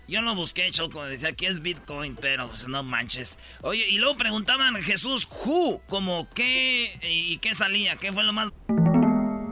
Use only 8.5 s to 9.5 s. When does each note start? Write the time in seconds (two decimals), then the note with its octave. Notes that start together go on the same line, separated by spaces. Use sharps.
8.69 A3
8.78 E3
8.86 G#3
8.94 B3
9.03 A#3